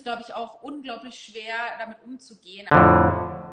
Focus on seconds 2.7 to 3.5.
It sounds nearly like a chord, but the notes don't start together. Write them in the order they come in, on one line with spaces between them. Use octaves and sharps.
D3 F2 A2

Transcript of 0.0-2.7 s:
glaube ich, auch unglaublich schwer, damit umzugehen.